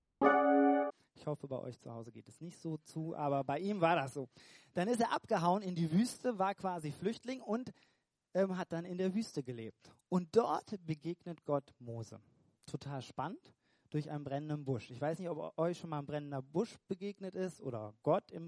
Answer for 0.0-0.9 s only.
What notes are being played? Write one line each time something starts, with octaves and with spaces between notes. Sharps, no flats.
C#4 G#4 D5 F#5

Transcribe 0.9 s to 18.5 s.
Ich hoffe, bei euch zu Hause geht es nicht so zu, aber bei ihm war das so. Dann ist er abgehauen in die Wüste, war quasi Flüchtling und ähm, hat dann in der Wüste gelebt. Und dort begegnet Gott Mose. Total spannend durch einen brennenden Busch. Ich weiß nicht, ob euch schon mal ein brennender Busch begegnet ist oder Gott im